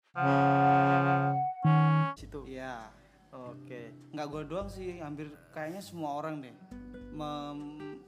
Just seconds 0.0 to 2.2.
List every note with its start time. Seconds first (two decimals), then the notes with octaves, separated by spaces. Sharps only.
0.17 C#3 F3 F#5
1.65 D#3 C#4